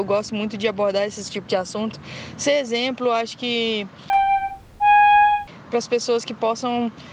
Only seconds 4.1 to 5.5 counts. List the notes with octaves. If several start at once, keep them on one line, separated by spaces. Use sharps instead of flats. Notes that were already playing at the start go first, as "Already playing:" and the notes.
Already playing: G5
G#5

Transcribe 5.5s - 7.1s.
para as pessoas que possam